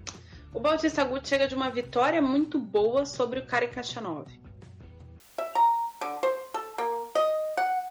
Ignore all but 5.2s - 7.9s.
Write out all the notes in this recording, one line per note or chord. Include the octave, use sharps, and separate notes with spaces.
E5
A#5
D3
C5
A4
A#3
D#5
F#5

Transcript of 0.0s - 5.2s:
O Bautista Agut chega de uma vitória muito boa sobre o Kari Kachanov.